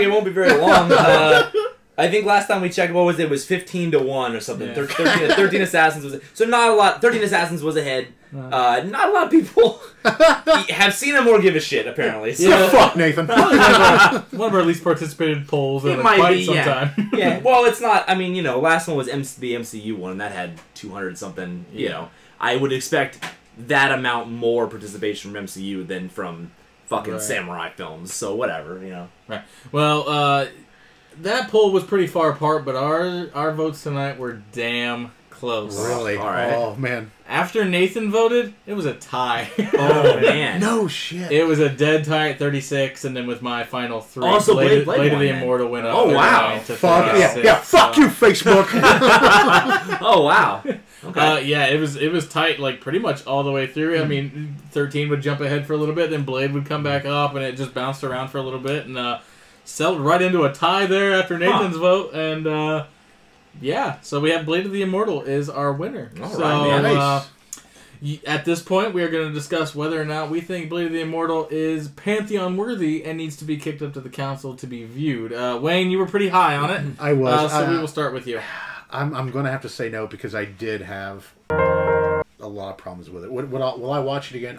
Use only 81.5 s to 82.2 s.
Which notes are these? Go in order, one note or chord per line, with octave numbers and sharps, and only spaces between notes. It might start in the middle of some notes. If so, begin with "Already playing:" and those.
Already playing: F2 D#3 A#4
C5
A#4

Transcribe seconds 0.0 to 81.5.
It won't be very long. Uh, I think last time we checked, what was it? It was fifteen to one or something. Yeah. Thir- 13, 13 assassins was so not a lot. Thirteen assassins was ahead. Uh, not a lot of people have seen him or give a shit. Apparently, so. Yeah. Fuck Nathan. one, of our, one of our least participated polls It like might quite be, some yeah. time. yeah. Well, it's not. I mean, you know, last one was MC, the MCU one, and that had two hundred something. You know, I would expect that amount more participation from MCU than from fucking Right. samurai films. So whatever, you know. Right. Well, uh, that poll was pretty far apart, but our our votes tonight were damn close. Really? All right. Oh man. After Nathan voted, it was a tie. Oh man. No shit. It was a dead tie at 36, and then with my final three, Oh, so Blade, Blade- Blade Blade of the. Immortal went up. Oh, wow. to Fuck yeah, yeah. Fuck So, you, Facebook. Oh wow. Okay. Uh, yeah, it was it was tight, like pretty much all the way through. I mean, 13 would jump ahead for a little bit, then Blade would come back up, and it just bounced around for a little bit, and uh, settled right into a tie there after Nathan's vote, and uh, yeah, so we have Blade of the Immortal is our winner. All so, right, man. uh, nice. y- at this point, we are going to discuss whether or not we think Blade of the Immortal is pantheon worthy and needs to be kicked up to the council to be viewed. Uh, Wayne, you were pretty high on it, I was. uh, so uh, we will start with you. I'm, I'm going to have to say no because I did have